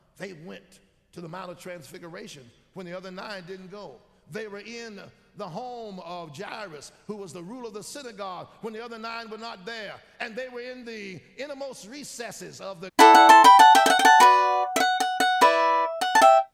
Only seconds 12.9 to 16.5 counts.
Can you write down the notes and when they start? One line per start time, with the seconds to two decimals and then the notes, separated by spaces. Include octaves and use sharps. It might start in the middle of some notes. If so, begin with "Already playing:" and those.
12.99 E4 A4 D5 F#5
13.15 F#5
13.29 A5 C6
13.44 G5 B5
13.59 F#5 A5
13.75 E5 G5
13.86 G5
13.90 F#5
13.99 G5
14.05 F#5 A5
14.20 F#4 B4 D5
14.76 E5
14.80 F#5
15.00 F#5
15.20 F#5
15.41 E4 B4 D5 E5
16.01 F#5
16.15 A5
16.21 E5 G5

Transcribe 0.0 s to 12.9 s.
they went to the Mount of Transfiguration when the other nine didn't go. They were in the home of Jairus, who was the ruler of the synagogue, when the other nine were not there. And they were in the innermost recesses of the